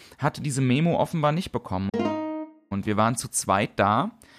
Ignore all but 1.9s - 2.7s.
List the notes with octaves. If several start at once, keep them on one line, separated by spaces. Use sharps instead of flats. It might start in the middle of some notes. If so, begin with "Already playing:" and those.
A#3
F4
D#4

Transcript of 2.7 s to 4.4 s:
Und wir waren zu zweit da